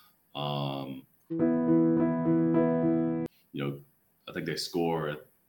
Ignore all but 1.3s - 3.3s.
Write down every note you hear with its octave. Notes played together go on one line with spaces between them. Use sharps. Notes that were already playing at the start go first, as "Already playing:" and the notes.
Already playing: E3
B3 E4
E3
B3 E4
E3
B3 E4
E3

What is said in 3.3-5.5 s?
you know, I think they score